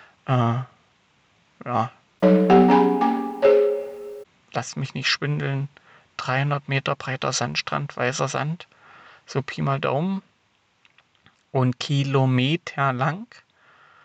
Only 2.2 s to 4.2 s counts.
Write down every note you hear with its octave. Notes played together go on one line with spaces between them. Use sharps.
F#3 G3 D#4 A4 C#5
F#3 B3 G4 F#5
C#4 G#4 G#5 B5
A#3 C#4 G#5 D6
G#4 C5 C#5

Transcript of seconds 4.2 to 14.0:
lasst mich nicht schwindeln, 300 Meter breiter Sandstrand, weißer Sand, so Pi mal Daumen und Kilometer lang.